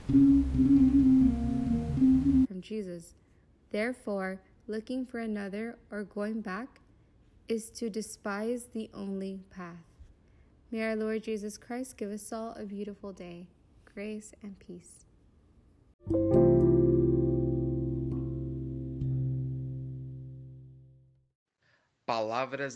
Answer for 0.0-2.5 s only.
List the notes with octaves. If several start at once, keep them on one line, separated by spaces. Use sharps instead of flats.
C3 C#4
C2
C3 C4
C#4
C2 C4
C#4
C3 C4
C2 A#3
C3
D#2 A#3
C#3
C4
D#2
C#4
C4